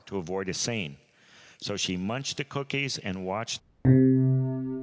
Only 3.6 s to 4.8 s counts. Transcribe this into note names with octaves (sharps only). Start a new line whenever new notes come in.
C3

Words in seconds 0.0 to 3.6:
to avoid a scene. So she munched the cookies and watched